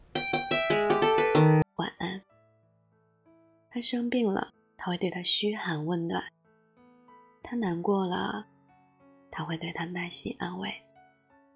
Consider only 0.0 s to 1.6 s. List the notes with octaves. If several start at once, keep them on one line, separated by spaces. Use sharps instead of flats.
G5
G5
E5
G#3
G4
A4
B4
D#3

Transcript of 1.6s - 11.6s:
晚安。他生病了，他会对他嘘寒问暖；他难过了，他会对他耐心安慰。